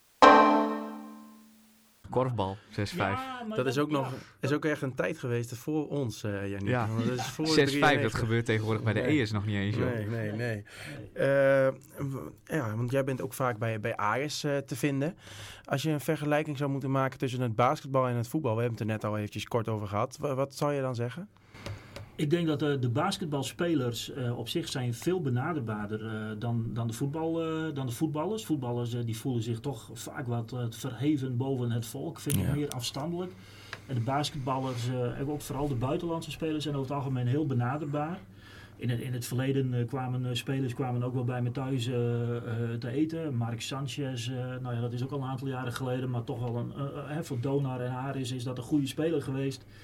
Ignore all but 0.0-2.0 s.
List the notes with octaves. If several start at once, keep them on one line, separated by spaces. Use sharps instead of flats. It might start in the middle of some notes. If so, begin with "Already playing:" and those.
A3 C4 D4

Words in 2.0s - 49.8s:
als korfbal, 6-5. Ja, maar Dat is ook ja. nog is ook echt een tijd geweest voor ons, eh Jannie. Ja. Want dat is voor 6-5, dat 93. gebeurt tegenwoordig bij de Nee. ES nog niet eens, joh. Nee, nee, nee. Eh, w- ja, want jij bent ook vaak bij, bij Ajax eh, te vinden. Als je een vergelijking zou moeten maken tussen het basketbal en het voetbal, we hebben het er net al eventjes kort over gehad. Wa- wat zou je dan zeggen? Ik denk dat de, de basketbalspelers eh, op zich zijn veel benaderbaarder eh, dan, dan, de voetbal, eh, dan de voetballers. Voetballers eh, die voelen zich toch vaak wat eh, verheven boven het volk. Vind ik Ja. meer afstandelijk. En de basketballers, eh, en ook vooral de buitenlandse spelers, zijn over het algemeen heel benaderbaar. In het, in het verleden eh, kwamen eh, spelers kwamen ook wel bij me thuis eh, te eten. Mark Sanchez, nou ja, dat is ook al een aantal jaren geleden, maar toch wel een, voor Donar en Haris is dat een goede speler geweest.